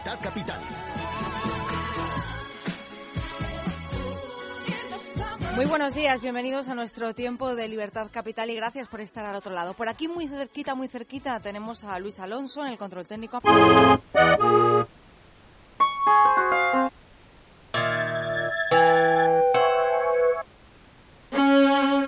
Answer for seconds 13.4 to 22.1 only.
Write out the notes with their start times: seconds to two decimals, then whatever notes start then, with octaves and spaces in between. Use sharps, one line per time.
13.45 F2 A2 G#4 G#5 C6
14.15 E2 D5 D#5 F#5
14.39 A#2 G#4
15.80 C#6
16.07 G#4
16.25 C5
16.37 F#4
16.52 F5
16.73 C4
17.74 A#2 D#3 E5 G#6 A6
18.71 E3 B4 G5
19.54 B4 C5 E5 F#5 G#5 C#6
21.34 C#4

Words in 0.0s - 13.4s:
Libertad Capital. Muy buenos días, bienvenidos a nuestro tiempo de Libertad Capital y gracias por estar al otro lado. Por aquí muy cerquita, muy cerquita tenemos a Luis Alonso en el control técnico, a